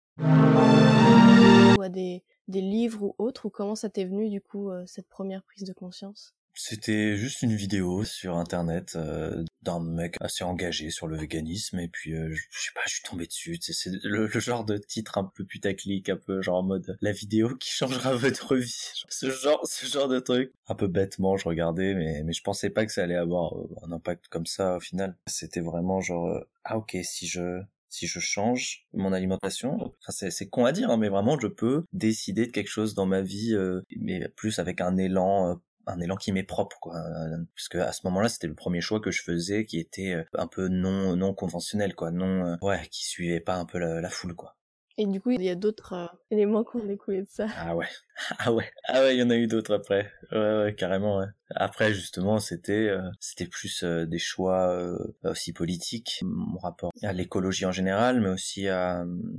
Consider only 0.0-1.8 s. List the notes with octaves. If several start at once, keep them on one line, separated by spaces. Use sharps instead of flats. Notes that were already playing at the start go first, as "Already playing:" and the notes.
C3 D#3 A3
A5
A#2 G3 A#3 A#5
A5